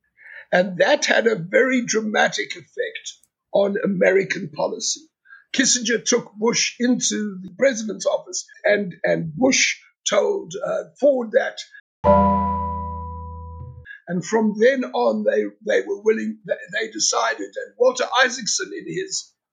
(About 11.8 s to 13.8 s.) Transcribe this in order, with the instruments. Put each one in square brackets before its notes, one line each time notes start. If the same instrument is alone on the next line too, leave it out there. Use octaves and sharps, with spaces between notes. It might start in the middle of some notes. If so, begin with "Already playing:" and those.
[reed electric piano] E2 B4 B5 [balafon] G3 D5 A5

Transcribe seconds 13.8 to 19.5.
And from then on, they, they were willing, they decided, and Walter Isaacson, in his